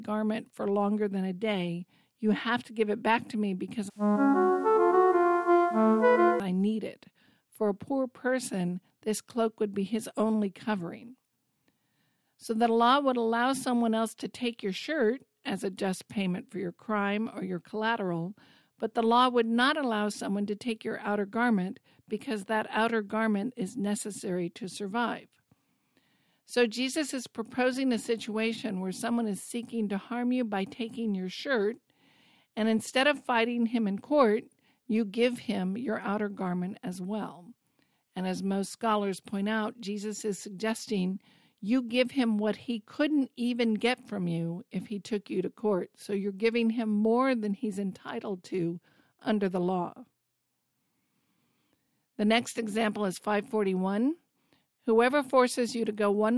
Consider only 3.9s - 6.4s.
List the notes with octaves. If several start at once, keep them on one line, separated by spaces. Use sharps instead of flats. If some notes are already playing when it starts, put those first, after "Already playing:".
G#3
C#4
F#4
A4
F4
F#4
F4
F4
A3
B4
F4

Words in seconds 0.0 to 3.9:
garment for longer than a day. You have to give it back to me because